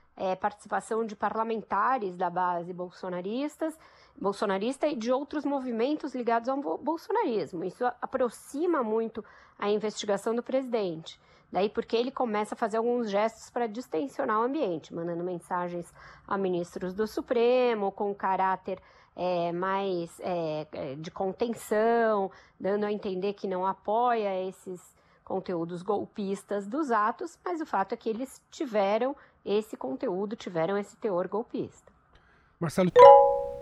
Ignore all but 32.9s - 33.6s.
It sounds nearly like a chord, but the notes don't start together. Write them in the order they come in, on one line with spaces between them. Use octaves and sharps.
B4 B5 C#5 G#5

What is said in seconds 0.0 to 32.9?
é, participação de parlamentares da base bolsonaristas, bolsonarista e de outros movimentos ligados ao bolsonarismo. Isso aproxima muito a investigação do presidente. Daí porque ele começa a fazer alguns gestos para distensionar o ambiente, mandando mensagens a ministros do Supremo com caráter é, mais é, é, de contenção, dando a entender que não apoia esses conteúdos golpistas dos atos, mas o fato é que eles tiveram esse conteúdo, tiveram esse teor golpista. Marcelo